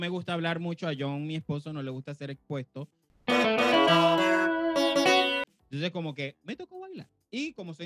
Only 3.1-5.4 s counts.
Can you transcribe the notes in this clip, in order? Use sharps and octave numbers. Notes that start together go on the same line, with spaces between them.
A2 B3
A3
A2 B3
C#3 E4
E3 E4
F#3
C#4
C#4
B3 F#4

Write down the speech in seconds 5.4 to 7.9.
Entonces, como que me tocó bailar. Y como soy